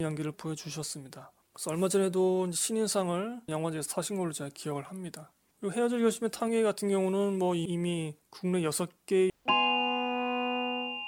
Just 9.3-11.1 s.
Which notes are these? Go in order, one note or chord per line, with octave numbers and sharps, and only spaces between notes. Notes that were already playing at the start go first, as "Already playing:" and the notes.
B3 G#5 C6 D#7 F7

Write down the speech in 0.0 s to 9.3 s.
연기를 보여주셨습니다. 그래서 얼마 전에도 신인상을 영화제에서 타신 걸로 제가 기억을 합니다. 그리고 헤어질 결심의 탕웨이 같은 경우는 뭐 이미 국내 6개